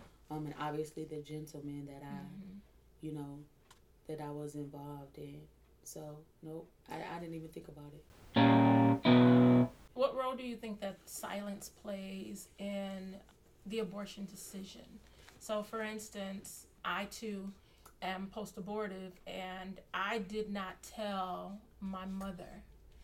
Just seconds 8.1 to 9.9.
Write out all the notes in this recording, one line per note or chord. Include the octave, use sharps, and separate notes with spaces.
A#2 G3 A#3 C#4
B2 F#3 B3 E4